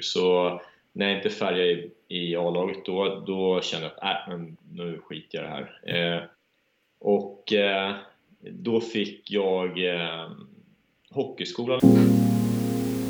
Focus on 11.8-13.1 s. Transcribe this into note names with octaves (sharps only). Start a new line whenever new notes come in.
A#2 G3 C4 F4 G#4